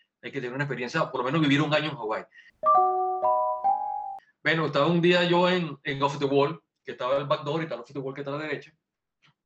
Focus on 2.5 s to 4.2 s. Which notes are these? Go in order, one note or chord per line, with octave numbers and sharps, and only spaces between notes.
D#5 D6
F#4 F#5
D#5 F#5 B5
G5 G#5